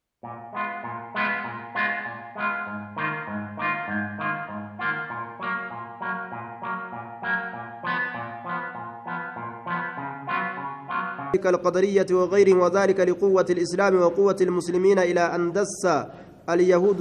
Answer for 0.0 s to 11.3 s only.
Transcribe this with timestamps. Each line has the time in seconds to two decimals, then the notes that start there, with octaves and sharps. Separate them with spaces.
0.23 A#2
0.53 G#3 B3 F4
0.84 A#2
1.15 G#3 B3 F4
1.44 A#2
1.75 G#3 B3 F4
2.05 A#2
2.35 G#3 B3 F4
2.66 G#2
2.97 D#3 A#3 F4
3.27 G#2
3.57 D#3 A#3 F4
3.88 G#2
4.19 D#3 A#3 F4
4.49 G#2
4.79 D#3 A#3 F4
5.10 A#2
5.40 F#3 A#3
5.70 A#2
6.01 F#3 A#3
6.32 A#2
6.62 F#3 A#3
6.92 A#2
7.22 F#3 A#3
7.53 A#2
7.83 F3 B3
8.14 A#2
8.45 F3 B3
8.75 A#2
9.06 F3 B3
9.36 A#2
9.66 F3 B3
9.97 C#3
10.27 F#3 B3 F4
10.57 C#3
10.88 F#3 B3 F4
11.18 C#3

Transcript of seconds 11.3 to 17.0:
كالقدرية وغيرهم وذلك لقوة الإسلام وقوة المسلمين إلى أن دس اليهود